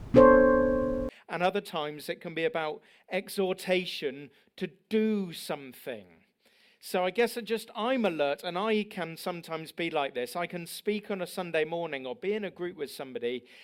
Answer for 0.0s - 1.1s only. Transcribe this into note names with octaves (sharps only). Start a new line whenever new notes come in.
B3 D4 A4 C5 C#5